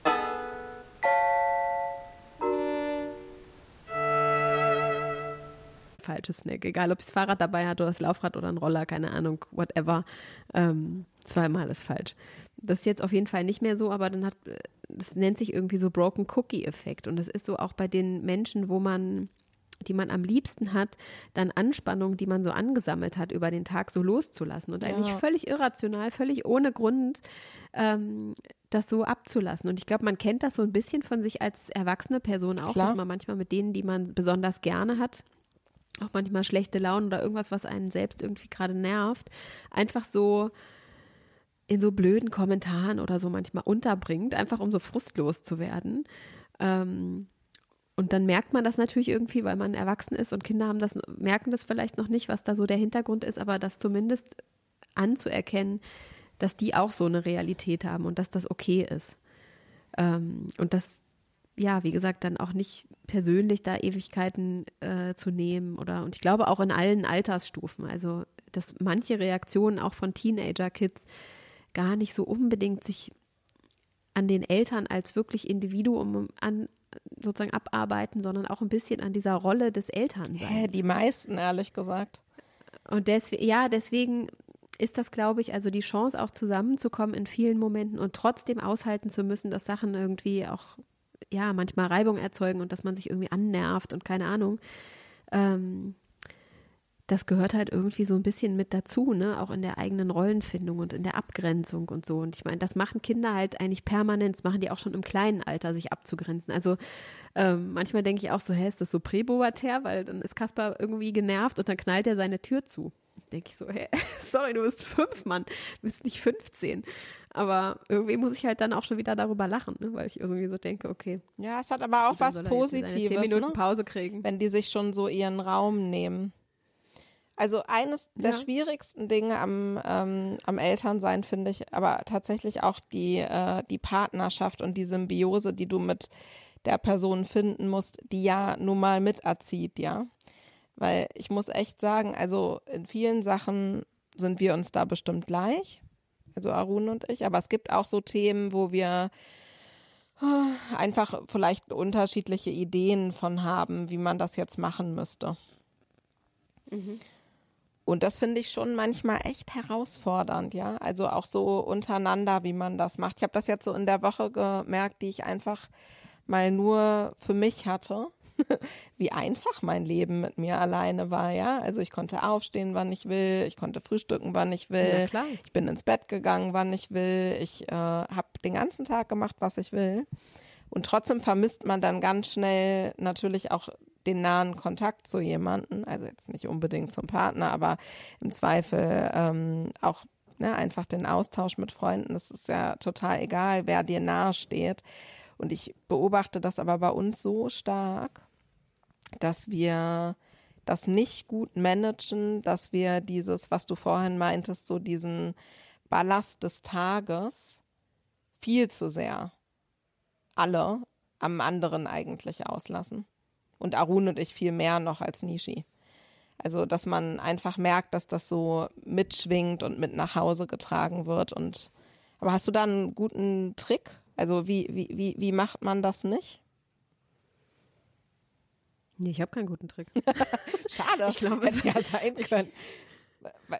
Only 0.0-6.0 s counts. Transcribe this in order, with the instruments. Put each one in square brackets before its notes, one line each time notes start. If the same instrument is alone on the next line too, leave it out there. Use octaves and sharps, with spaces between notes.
[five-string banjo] B3 G#4 A4 A5
[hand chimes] C#5 F5 A5 B6
[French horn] D4 [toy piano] F#4 A#4 A#5
[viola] D3 E5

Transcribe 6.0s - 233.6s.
falsche Snack. Egal, ob ich das Fahrrad dabei hatte oder das Laufrad oder ein Roller, keine Ahnung, whatever. Ähm, zweimal alles falsch. Das ist jetzt auf jeden Fall nicht mehr so, aber dann hat, das nennt sich irgendwie so Broken Cookie Effekt. Und das ist so auch bei den Menschen, wo man die man am liebsten hat, dann Anspannung, die man so angesammelt hat über den Tag, so loszulassen und ja. eigentlich völlig irrational, völlig ohne Grund ähm, das so abzulassen. Und ich glaube, man kennt das so ein bisschen von sich als erwachsene Person auch, Klar. dass man manchmal mit denen, die man besonders gerne hat, auch manchmal schlechte Laune oder irgendwas, was einen selbst irgendwie gerade nervt, einfach so in so blöden Kommentaren oder so manchmal unterbringt, einfach um so frustlos zu werden. Ähm, und dann merkt man das natürlich irgendwie, weil man erwachsen ist und Kinder haben das, merken das vielleicht noch nicht, was da so der Hintergrund ist, aber das zumindest anzuerkennen, dass die auch so eine Realität haben und dass das okay ist. Ähm, und das, ja, wie gesagt, dann auch nicht persönlich da Ewigkeiten äh, zu nehmen oder, und ich glaube auch in allen Altersstufen, also, dass manche Reaktionen auch von Teenager-Kids gar nicht so unbedingt sich an den Eltern als wirklich Individuum an, sozusagen abarbeiten, sondern auch ein bisschen an dieser Rolle des Elternseins. Die meisten, ehrlich gesagt. Und deswegen, ja, deswegen ist das, glaube ich, also die Chance auch zusammenzukommen in vielen Momenten und trotzdem aushalten zu müssen, dass Sachen irgendwie auch, ja, manchmal Reibung erzeugen und dass man sich irgendwie annervt und keine Ahnung. Ähm, das gehört halt irgendwie so ein bisschen mit dazu, ne? Auch in der eigenen Rollenfindung und in der Abgrenzung und so. Und ich meine, das machen Kinder halt eigentlich permanent, das machen die auch schon im kleinen Alter, sich abzugrenzen. Also ähm, manchmal denke ich auch so, hä, ist das so präpubertär, weil dann ist Kaspar irgendwie genervt und dann knallt er seine Tür zu. Denke ich so, hä, sorry, du bist fünf, Mann, du bist nicht 15. Aber irgendwie muss ich halt dann auch schon wieder darüber lachen, ne? weil ich irgendwie so denke, okay. Ja, es hat aber auch was Positives. Zehn Minuten ne? Pause kriegen. Wenn die sich schon so ihren Raum nehmen. Also eines der schwierigsten Dinge am, ähm, am Elternsein finde ich, aber tatsächlich auch die, äh, die Partnerschaft und die Symbiose, die du mit der Person finden musst, die ja nun mal miterzieht, ja. Weil ich muss echt sagen, also in vielen Sachen sind wir uns da bestimmt gleich, also Arun und ich, aber es gibt auch so Themen, wo wir äh, einfach vielleicht unterschiedliche Ideen von haben, wie man das jetzt machen müsste. Mhm. Und das finde ich schon manchmal echt herausfordernd, ja. Also auch so untereinander, wie man das macht. Ich habe das jetzt so in der Woche gemerkt, die ich einfach mal nur für mich hatte. wie einfach mein Leben mit mir alleine war, ja. Also ich konnte aufstehen, wann ich will, ich konnte frühstücken, wann ich will, ja, ich bin ins Bett gegangen, wann ich will, ich äh, habe den ganzen Tag gemacht, was ich will. Und trotzdem vermisst man dann ganz schnell natürlich auch den nahen Kontakt zu jemanden, also jetzt nicht unbedingt zum Partner, aber im Zweifel ähm, auch ne, einfach den Austausch mit Freunden. Das ist ja total egal, wer dir nahe steht. Und ich beobachte das aber bei uns so stark, dass wir das nicht gut managen, dass wir dieses, was du vorhin meintest, so diesen Ballast des Tages viel zu sehr alle am anderen eigentlich auslassen. Und Arun und ich viel mehr noch als Nishi. Also, dass man einfach merkt, dass das so mitschwingt und mit nach Hause getragen wird. Und aber hast du da einen guten Trick? Also wie, wie, wie, wie macht man das nicht? Nee, ich habe keinen guten Trick. Schade. Ich glaube, hätte ja sein können. Weil,